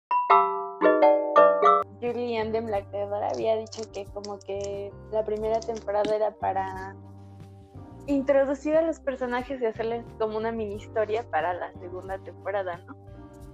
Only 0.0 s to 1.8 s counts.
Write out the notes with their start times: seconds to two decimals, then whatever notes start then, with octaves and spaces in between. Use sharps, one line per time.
0.11 B5
0.30 G4 F5 A5 B5 D6 E6
0.81 D#4 F#4 G#4 B4 D#5
1.02 D5 F#5 A5
1.36 D4 B4 D5 E5 A5 D6
1.62 G#4 F5 D6 E6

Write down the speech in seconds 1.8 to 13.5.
Julie Dem, la creadora, había dicho que como que la primera temporada era para introducir a los personajes y hacerles como una mini historia para la segunda temporada, ¿no?